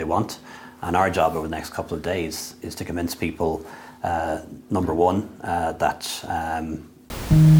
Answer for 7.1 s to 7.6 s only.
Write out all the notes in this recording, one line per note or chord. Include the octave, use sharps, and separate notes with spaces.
D#3